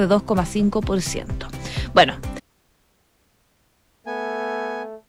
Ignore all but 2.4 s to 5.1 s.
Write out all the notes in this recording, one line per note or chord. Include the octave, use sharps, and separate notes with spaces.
A3 B3 G#5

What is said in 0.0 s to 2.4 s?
de 2,5%. Bueno,